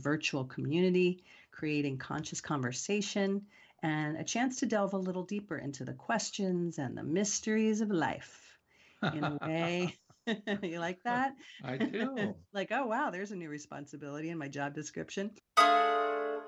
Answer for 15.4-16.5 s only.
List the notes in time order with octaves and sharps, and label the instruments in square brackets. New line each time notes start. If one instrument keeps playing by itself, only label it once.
[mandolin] A3 D4 F4 G#4 D#6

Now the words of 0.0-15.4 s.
virtual community, creating conscious conversation, and a chance to delve a little deeper into the questions and the mysteries of life. In a way you like that? I do. like, oh wow, there's a new responsibility in my job description.